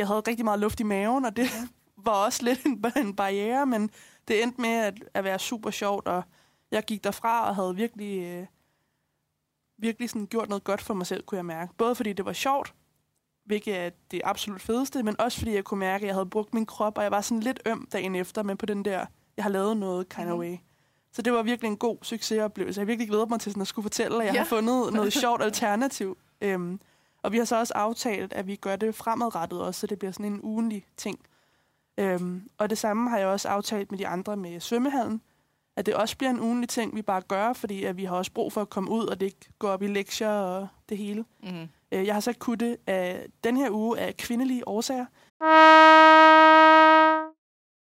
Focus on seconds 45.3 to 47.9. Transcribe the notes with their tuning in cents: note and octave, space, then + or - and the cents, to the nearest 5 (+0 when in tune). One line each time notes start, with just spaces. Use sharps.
D#4 +25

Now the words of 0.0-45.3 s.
Jeg havde rigtig meget luft i maven, og det var også lidt en, en barriere, men det endte med at, at være super sjovt, og jeg gik derfra og havde virkelig, øh, virkelig sådan gjort noget godt for mig selv, kunne jeg mærke. Både fordi det var sjovt, hvilket er det absolut fedeste, men også fordi jeg kunne mærke, at jeg havde brugt min krop, og jeg var sådan lidt øm dagen efter, men på den der, jeg har lavet noget kind of way. Så det var virkelig en god succesoplevelse. Jeg virkelig glædet mig til sådan at skulle fortælle, at jeg Ja. ja. har fundet noget sjovt alternativ. Øhm, og vi har så også aftalt, at vi gør det fremadrettet også, så det bliver sådan en ugenlig ting. Øhm, og det samme har jeg også aftalt med de andre med svømmehallen, at det også bliver en ugenlig ting, vi bare gør, fordi at vi har også brug for at komme ud, og det ikke går op i lektier og det hele. Mm-hmm. Øh, Jeg har så kunnet det af den her uge af kvindelige årsager,